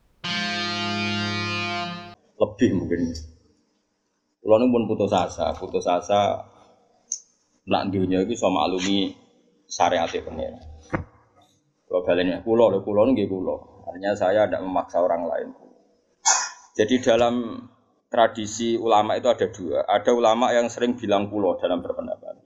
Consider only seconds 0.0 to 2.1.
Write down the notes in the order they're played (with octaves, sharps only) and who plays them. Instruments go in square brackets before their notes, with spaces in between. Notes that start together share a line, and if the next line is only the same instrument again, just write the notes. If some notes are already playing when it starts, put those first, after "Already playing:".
[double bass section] G#2 [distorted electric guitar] F3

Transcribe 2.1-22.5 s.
Lebih mungkin. Kula nu pun putus asa, putus asa nak dunia iki iso maklumi syariat pengen. Kalau balenya kulo, kulo nggih kulo. Artinya saya tidak memaksa orang lain. Jadi dalam tradisi ulama itu ada dua. Ada ulama yang sering bilang pulau dalam berpendapat.